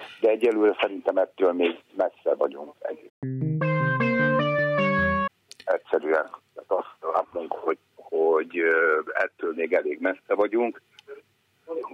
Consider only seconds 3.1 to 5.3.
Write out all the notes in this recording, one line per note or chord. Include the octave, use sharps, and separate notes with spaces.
C3
D#3
D#3 C5
C3
A#3 C5
D3
D3 D5
D3
G3 C#5
E2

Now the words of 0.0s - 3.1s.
De egyelőre szerintem ettől még messze vagyunk